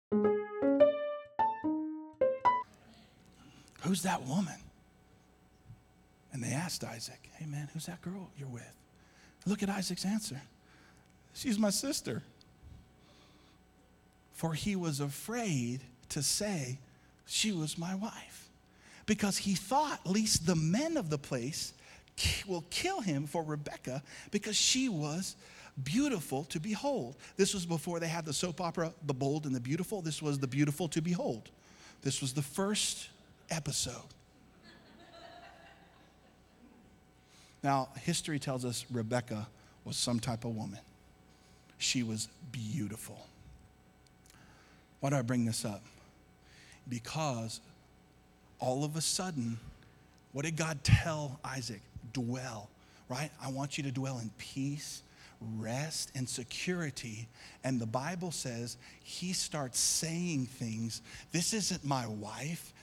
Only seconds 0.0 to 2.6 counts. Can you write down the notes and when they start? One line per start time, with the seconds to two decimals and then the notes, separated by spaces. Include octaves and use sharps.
0.12 G#3
0.24 G#4
0.62 C#4
0.80 D5
1.39 A5
1.64 D#4
2.21 C5
2.45 B5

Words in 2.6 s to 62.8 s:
Who's that woman? And they asked Isaac, Hey man, who's that girl you're with? Look at Isaac's answer. She's my sister. For he was afraid to say she was my wife because he thought, least the men of the place will kill him for Rebecca because she was beautiful to behold. This was before they had the soap opera, The Bold and the Beautiful. This was The Beautiful to Behold. This was the first episode. Now, history tells us Rebecca was some type of woman. She was beautiful. Why do I bring this up? Because all of a sudden, what did God tell Isaac? Dwell, right? I want you to dwell in peace rest and security. And the Bible says he starts saying things. This isn't my wife.